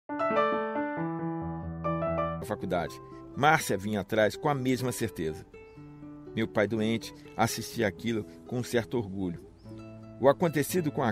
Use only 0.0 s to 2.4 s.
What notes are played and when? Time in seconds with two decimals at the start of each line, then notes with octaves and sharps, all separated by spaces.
0.09 D4
0.19 E5 E6
0.30 A3
0.36 D5 D6
0.52 A3
0.75 D4
0.97 E3
1.19 E3
1.41 E2
1.63 E2
1.84 E3 D5 D6
2.02 E5 E6
2.07 E2
2.18 D5 D6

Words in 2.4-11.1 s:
a faculdade. Márcia vinha atrás com a mesma certeza. Meu pai doente assistia aquilo com um certo orgulho. O acontecido com a